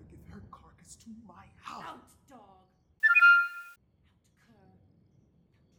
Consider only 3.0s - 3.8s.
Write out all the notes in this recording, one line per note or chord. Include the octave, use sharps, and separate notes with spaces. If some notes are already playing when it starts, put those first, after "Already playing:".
A6
F6
D#7
F6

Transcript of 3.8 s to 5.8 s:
Out, cur! Thou